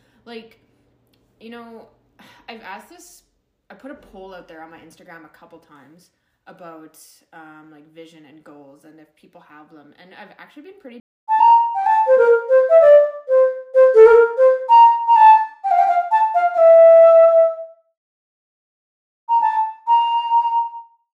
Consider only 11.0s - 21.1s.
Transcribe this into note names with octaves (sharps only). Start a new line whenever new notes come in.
A5
A#5
G5
A5
C5
A#4
C5
E5
D5
C5
C5
A4
A#4
C5
A#5
A#5
A5
G5
F5
G5
F5
A5
F5
F5
E5
A#5
A5
A#5